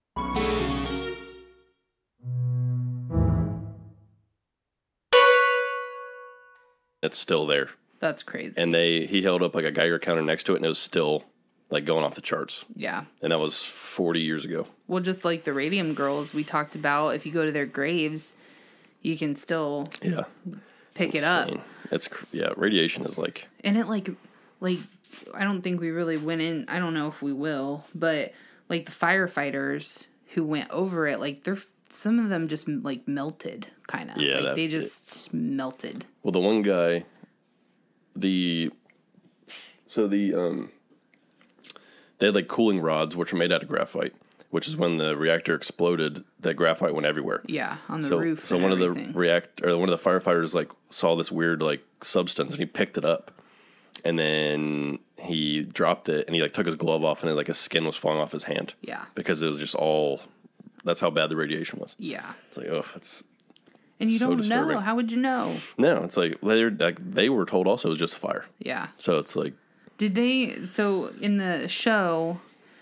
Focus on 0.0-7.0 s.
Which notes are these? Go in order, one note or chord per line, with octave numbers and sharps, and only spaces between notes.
B1 C#4 B5 C#6
A3 D4 G#4 F#5
C#3 F#4
A#4
B2
G#1 D#2 G#2 E3
B4 C#5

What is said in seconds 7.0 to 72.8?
It's still there, That's crazy. and they he held up like a Geiger counter next to it, and it was still like going off the charts. yeah. And that was 40 years ago. Well, just like the radium girls we talked about, if you go to their graves, you can still Yeah. pick it up. It's yeah, radiation is like and it like like i don't think we really went in i don't know if we will but like the firefighters who went over it like they're some of them just like melted kind of Yeah, like that- they just melted. Well, the one guy, the so the um, they had like cooling rods which were made out of graphite, which is when the reactor exploded, that graphite went everywhere. yeah on the So, roof so one of the react or one of the firefighters like saw this weird like substance and he picked it up, and then he dropped it and he like took his glove off and it, like his skin was falling off his hand. Yeah. because it was just all. That's how bad the radiation was. yeah It's like oh, that's. and you so don't disturbing. know how would you know no, it's like they like they were told also it was just a fire. yeah So it's like did they so in the show